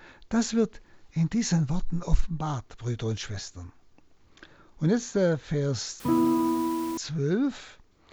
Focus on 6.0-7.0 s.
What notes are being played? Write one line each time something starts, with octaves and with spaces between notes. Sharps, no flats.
B3 E4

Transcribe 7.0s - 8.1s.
12.